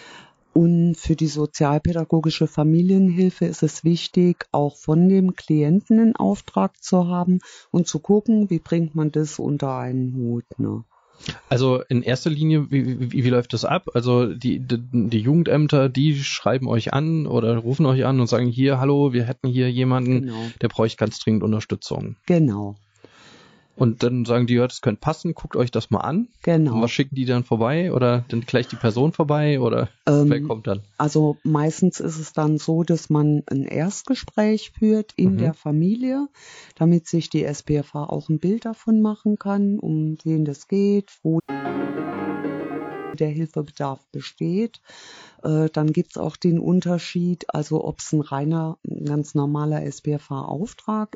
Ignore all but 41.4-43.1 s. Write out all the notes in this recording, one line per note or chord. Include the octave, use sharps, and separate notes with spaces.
C#3 G#4
G2 F4
C#4
D#3
D#3 D#4
G2 F4
G#4
D#3 G#4
D#3 C#4
D#3 D#4
D#3 F4
G#4
G4